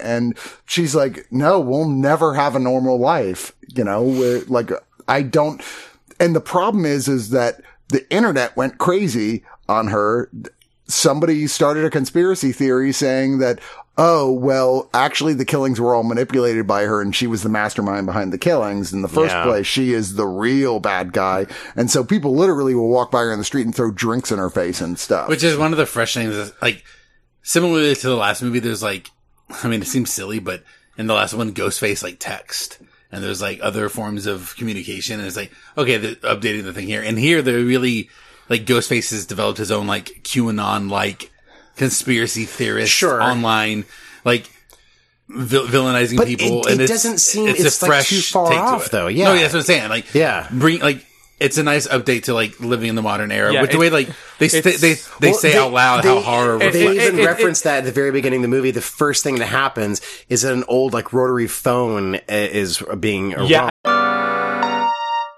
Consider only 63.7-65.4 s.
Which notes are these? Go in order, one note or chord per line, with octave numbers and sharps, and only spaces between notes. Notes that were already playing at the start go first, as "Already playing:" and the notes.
C#3 G3 B3 D5 D6 F6
A#5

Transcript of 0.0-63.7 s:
And she's like, no, we'll never have a normal life. You know, like, I don't, and the problem is, is that the internet went crazy on her. Somebody started a conspiracy theory saying that, oh, well, actually the killings were all manipulated by her and she was the mastermind behind the killings. In the first Yeah. place, she is the real bad guy. And so people literally will walk by her in the street and throw drinks in her face and stuff. Which is one of the fresh things. Like similarly to the last movie, there's like, I mean, it seems silly, but in the last one, Ghostface like text, and there's like other forms of communication, and it's like, okay, updating the thing here, and here they're really like Ghostface has developed his own like QAnon like conspiracy theorist Sure. online like. vil- villainizing But people, it- and it it's, doesn't seem- it's, it's, a like, fresh too far take off, it. though. Yeah. no, that's what I'm saying. Like, Yeah. bring like it's a nice update to like living in the modern era. Yeah, with the way like they st- they they Well, say they- out loud how they- horror it- They reflects. even it- it- reference that at the very beginning of the movie. The first thing that happens is that an old like rotary phone uh, is being Yeah, wrong.